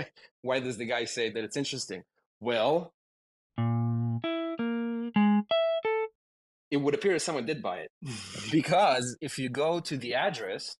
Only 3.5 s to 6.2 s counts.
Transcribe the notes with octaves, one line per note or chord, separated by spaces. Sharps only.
A#2
E4
A#3
G#3
E5
A4